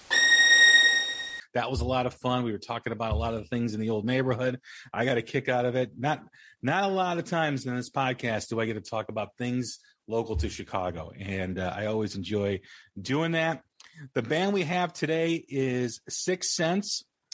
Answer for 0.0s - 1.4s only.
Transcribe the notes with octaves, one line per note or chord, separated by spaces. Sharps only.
A#6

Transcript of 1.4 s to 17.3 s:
That was a lot of fun. We were talking about a lot of the things in the old neighborhood. I got a kick out of it. Not not a lot of times in this podcast do I get to talk about things local to Chicago, and uh, I always enjoy doing that. The band we have today is SickSense,